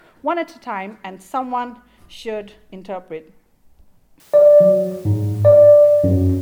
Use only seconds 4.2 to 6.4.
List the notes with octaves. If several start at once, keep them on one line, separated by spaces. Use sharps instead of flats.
D5
F#3
G#2
D5
F#2